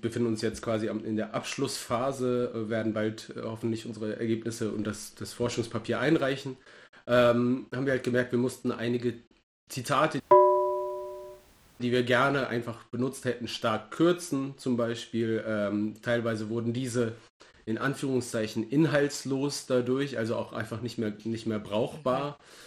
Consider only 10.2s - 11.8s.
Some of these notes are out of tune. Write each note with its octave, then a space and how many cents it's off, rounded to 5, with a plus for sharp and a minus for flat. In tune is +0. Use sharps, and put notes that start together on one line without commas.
F#4 +0 D5 +20 B5 +0